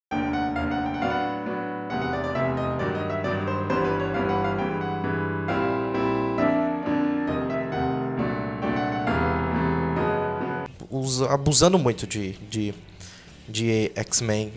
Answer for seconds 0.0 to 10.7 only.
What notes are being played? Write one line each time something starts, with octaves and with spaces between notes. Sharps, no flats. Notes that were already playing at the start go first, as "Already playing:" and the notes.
F1 D#2 D3 G5
F#5
F1 D#2 D3 F5
F#5
G5
F#5
A2 F#3 B3 D4 F5
F#5
A2 F#3 B3 D4
F1 E2 C3 F#5
F#5
D5
D5
F1 E2 C3 E5
D#5
G2 D#3 F#3 D5
D#5
E5
G2 D#3 F#3 D5
C5
G1 G2 E3 G3 B3 C5
B4
C#5
G1 G2 E3 G3 B3 F5
F#5
F5
G2 E3 G#3 G5
F#5
G2 E3 G#3
A#1 A#2 G3 C4 E4 F5
A#1 A#2 G3 C4 E4
F2 D3 F3 A#3 D4 E5
F2 D3 F3 A#3 D4
F1 F2 C3 D#3 D#5
E5
F1 F2 C3 D#3 F#5
C2 A#2 F#3 A3 D4
C2 A#2 F#3 A3 D4 G5
F#5
F#5
E1 E2 C3 E3 A3 F5
E1 E2 C3 E3 A3
F#2 C#3 F3 G#3 B3 D#5
F#2 C#3 F3 G#3 B3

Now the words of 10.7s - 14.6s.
usa- abusando muito de. de, de X-Men.